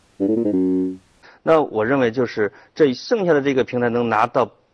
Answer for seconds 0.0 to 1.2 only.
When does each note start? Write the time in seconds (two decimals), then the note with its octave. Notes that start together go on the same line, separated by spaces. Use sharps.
0.20 G2
0.28 A2
0.36 A#2
0.44 G#2
0.52 F#2